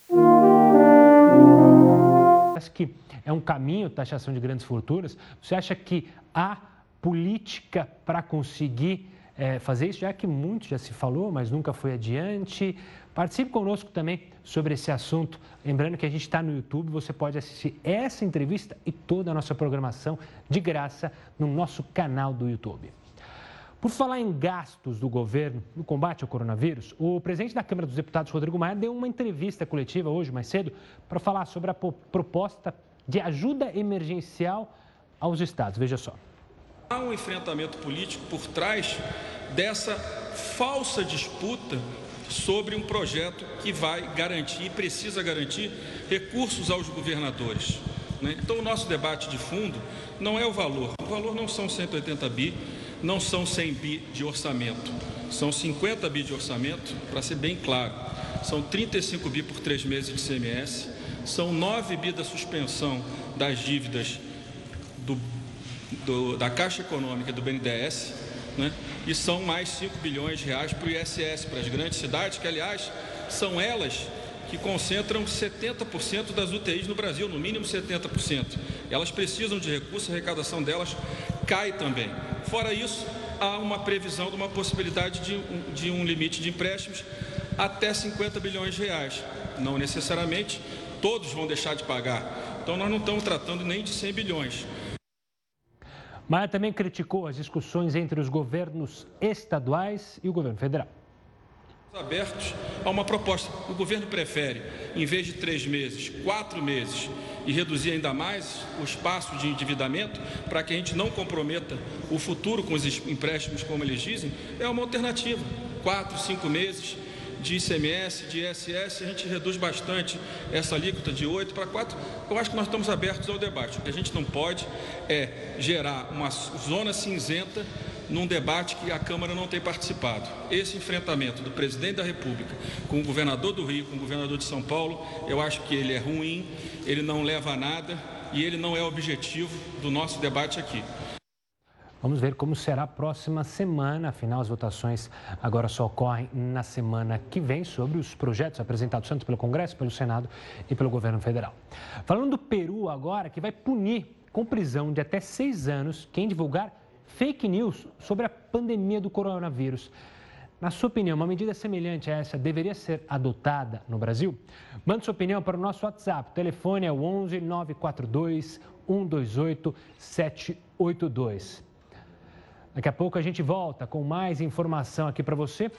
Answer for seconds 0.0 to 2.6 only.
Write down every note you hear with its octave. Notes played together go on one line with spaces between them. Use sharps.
D#3 A#3 F4
G4
D4
C3 F3 C4 D4
D#4
F4
F4